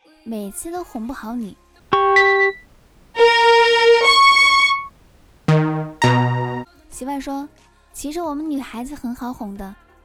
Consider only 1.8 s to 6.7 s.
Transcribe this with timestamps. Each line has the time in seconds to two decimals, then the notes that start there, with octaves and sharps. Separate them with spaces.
1.93 G4 C#6
2.16 B6
3.18 A#4
4.05 C#6
5.48 D#3
6.02 B2 A#5